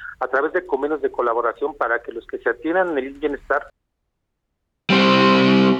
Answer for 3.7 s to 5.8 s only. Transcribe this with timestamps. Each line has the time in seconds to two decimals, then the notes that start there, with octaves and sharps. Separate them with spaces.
4.90 G3 C4